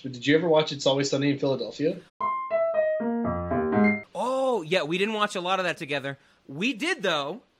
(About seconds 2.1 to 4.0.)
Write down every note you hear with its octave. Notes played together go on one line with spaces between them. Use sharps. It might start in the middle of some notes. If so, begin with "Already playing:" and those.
C6
E5
D#5
A#3
F2
D#2
G#2
C7